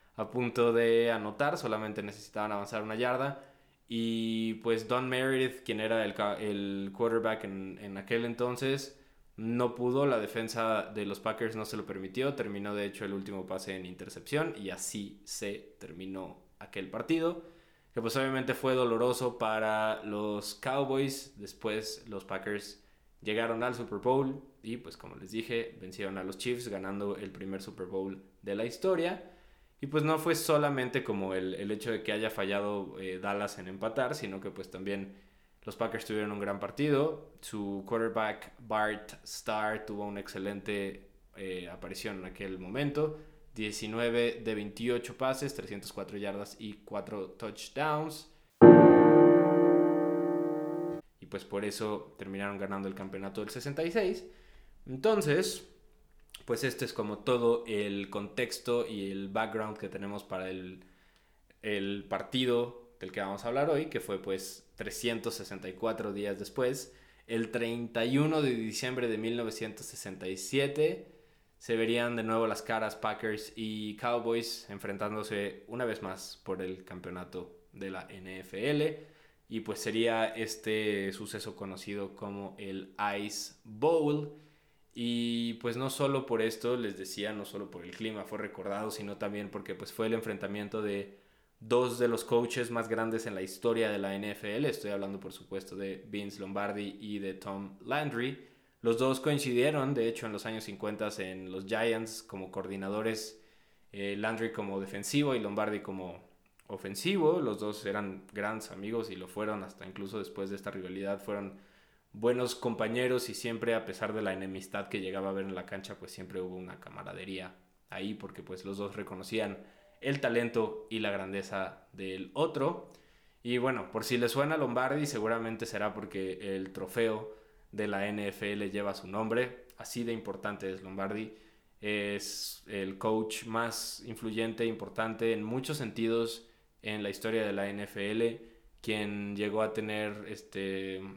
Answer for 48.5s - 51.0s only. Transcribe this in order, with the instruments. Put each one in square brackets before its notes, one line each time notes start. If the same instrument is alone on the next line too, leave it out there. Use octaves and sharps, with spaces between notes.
[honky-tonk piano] D#3 F3 D4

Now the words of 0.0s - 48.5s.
a punto de anotar, solamente necesitaban avanzar una yarda. Y pues Don Meredith, quien era el, el quarterback en, en, aquel entonces, no pudo, la defensa de los Packers no se lo permitió, terminó de hecho el último pase en intercepción y así se terminó aquel partido, que pues obviamente fue doloroso para los Cowboys, después los Packers Llegaron al Super Bowl y pues como les dije, vencieron a los Chiefs ganando el primer Super Bowl de la historia. Y pues no fue solamente como el, hecho de que haya fallado eh, Dallas en empatar, sino que pues también los Packers tuvieron un gran partido. Su quarterback Bart Starr tuvo una excelente eh, aparición en aquel momento. 19 de 28 pases, 304 yardas y 4 touchdowns.